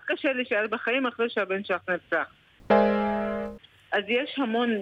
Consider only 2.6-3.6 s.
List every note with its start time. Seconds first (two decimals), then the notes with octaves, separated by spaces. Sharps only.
2.70 G#3 A#4 C5 D5 E5 G#5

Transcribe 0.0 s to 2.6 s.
קשה להישאר בחיים אחרי שהבן שלך נרצח.